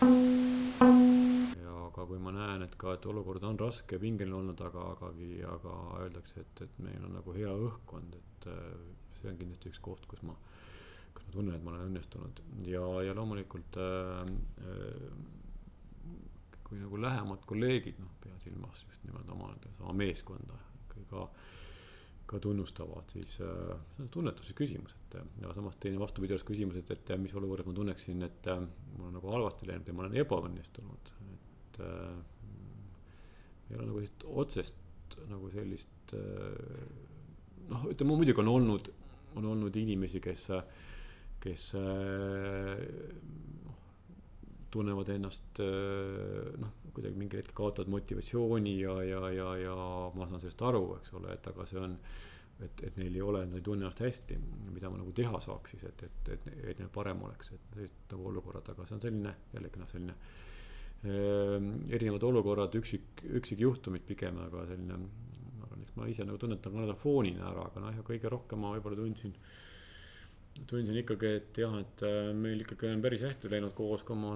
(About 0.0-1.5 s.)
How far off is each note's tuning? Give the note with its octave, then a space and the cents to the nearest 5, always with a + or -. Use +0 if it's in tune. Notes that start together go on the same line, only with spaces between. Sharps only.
B3 +30
B3 +15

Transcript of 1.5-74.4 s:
ja aga kui ma näen, et ka, et olukord on raske, pingeline olnud, aga, agagi, aga öeldakse, et, et meil on nagu hea õhkkond, et see on kindlasti üks koht, kus ma kus ma tunnen, et ma olen õnnestunud ja, ja loomulikult äh, äh, kui nagu lähemad kolleegid, noh, pea silmas just nimelt oma, sama meeskonda ikkagi ka, ka tunnustavad, siis äh, see on tunnetuse küsimus, et ja samas teine vastupidavus küsimus, et, et mis olukorras ma tunneksin, et äh, mul on nagu halvasti läinud ja ma olen ebaõnnestunud, et äh,. ei ole nagu sellist otsest nagu sellist äh, noh, ütleme muidugi on olnud, on olnud inimesi, kes, kes äh, noh tunnevad ennast äh, noh, kuidagi mingil hetkel kaotavad motivatsiooni ja, ja, ja, ja ma saan sellest aru, eks ole, et aga see on. et, et neil ei ole, nad ei tunne ennast hästi, mida ma nagu teha saaks siis, et, et, et, et neil parem oleks, et sellised nagu olukorrad, aga see on selline jällegi noh, selline äh,. erinevad olukorrad, üksik, üksikjuhtumid pigem, aga selline, ma arvan, eks ma ise nagu tunnetan ka nii-öelda foonina ära, aga noh, kõige rohkem ma võib-olla tundsin tundsin ikkagi, et jah, et äh, meil ikkagi on päris hästi läinud koos, kui ma